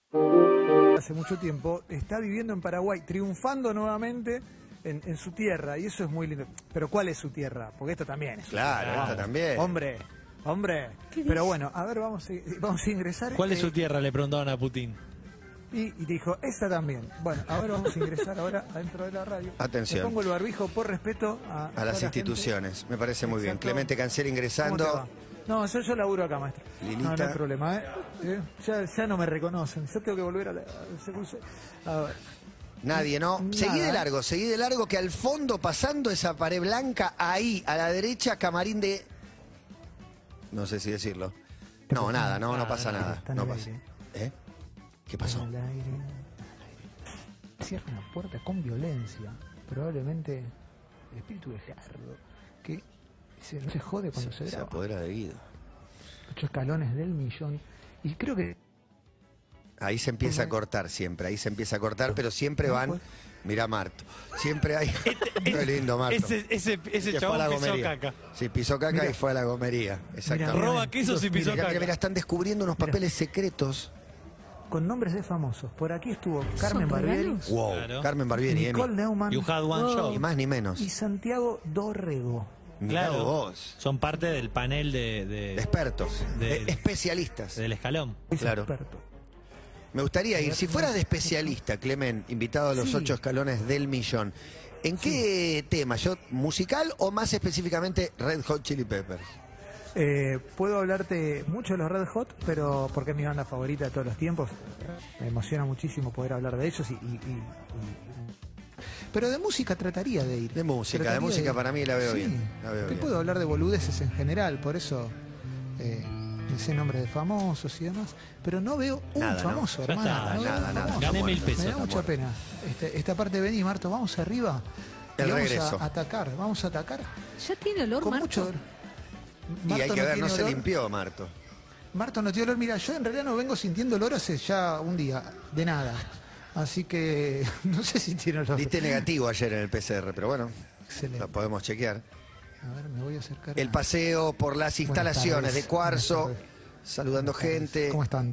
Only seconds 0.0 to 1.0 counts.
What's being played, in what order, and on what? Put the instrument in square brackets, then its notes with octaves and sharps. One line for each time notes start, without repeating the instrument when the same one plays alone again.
[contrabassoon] D#3 [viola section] C4 D#4 G4 D5
[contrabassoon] F3
D#3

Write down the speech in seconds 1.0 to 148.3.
hace mucho tiempo, está viviendo en Paraguay, triunfando nuevamente en, en su tierra, y eso es muy lindo. Pero ¿cuál es su tierra? Porque esto también es. su Claro, tierra. esto también. Hombre, hombre. ¿Qué Pero bueno, a ver, vamos a, vamos a ingresar. ¿Cuál es Eh, su tierra? Le preguntaban a Putin. Y, y dijo, esta también. Bueno, ahora vamos a ingresar ahora adentro de la radio. Atención. Me pongo el barbijo por respeto a, las gente. instituciones, me parece muy bien. Clemente Cancel ¿Cómo te ingresando. No, yo, yo laburo acá, maestro. Lilita. No, no hay problema, ¿eh? ¿Eh? Ya, ya no me reconocen. Yo tengo que volver a la. A ver. Nadie, ¿no? Nada. Seguí de largo, seguí de largo que al fondo, pasando esa pared blanca, ahí, a la derecha, camarín de... No sé si decirlo. No, nada, no, no pasa nada. No pasa. ¿Eh? ¿Qué pasó? Al aire, al aire. Cierra una puerta con violencia. Probablemente el espíritu de Gerardo, que se, no se jode cuando se, Se graba. apodera de Guido. Ocho escalones del millón. Y creo que Ahí se empieza a cortar siempre, ahí se empieza a cortar, pero siempre van... Mirá Marto, siempre hay... Qué lindo Marto. Ese, ese, ese Que fue a chabón la pisó gomería. caca. Sí, pisó caca Mira. y fue a la gomería. Exactamente. Roba quesos y pisó Mira, mira, caca. mira, están descubriendo unos Mira. papeles secretos. Con nombres de famosos. Por aquí estuvo Carmen ¿Son Barbieri? Wow, Claro. Carmen Barbieri. Nicole Neumann You had one show. Ni más ni menos. y Santiago Dorrego. Claro. vos. Son parte del panel de, de- Expertos, De- especialistas. del escalón. Es Claro. experto. Me gustaría ir, si fueras de especialista, Clemen, invitado a los Sí. ocho escalones del millón, ¿en qué tema? ¿Yo, ¿Musical o más específicamente Red Hot Chili Peppers? Eh, puedo hablarte mucho de los Red Hot, pero porque es mi banda favorita de todos los tiempos. Me emociona muchísimo poder hablar de ellos y, y- y- y- pero de música trataría de ir. De música, de Trataría música para mí la veo Sí. bien, la veo Te bien. puedo hablar de boludeces en general, por eso eh, me sé nombres de famosos y demás, pero no veo un Nada, ¿no? famoso, Ya hermano. está, no veo nada, un nada. famoso. Gané mil pesos. Me da mucha pena. Este- esta parte, vení, Marto, vamos arriba. y El vamos regreso. a atacar, vamos a atacar ¿Ya tiene olor, con Marto? mucho y hay que ver, no se limpió, Marto. Marto no tiene olor. Mira, yo en realidad no vengo sintiendo olor hace ya un día, de nada. Así que no sé si tiene olor. Diste negativo ayer en el PCR, pero bueno, Excelente. lo podemos chequear. A ver, me voy a acercar. El a- paseo por las instalaciones de Cuarzo, saludando gente, ¿Cómo están?